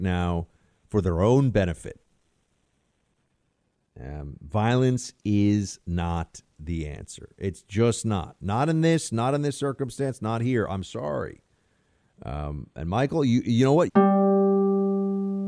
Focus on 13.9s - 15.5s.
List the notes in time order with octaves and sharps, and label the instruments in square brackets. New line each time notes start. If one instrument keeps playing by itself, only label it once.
[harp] G3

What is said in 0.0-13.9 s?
now for their own benefit. Um, violence is not the answer. It's just not. Not in this. Not in this circumstance. Not here. I'm sorry. Um, and Michael, you you know what?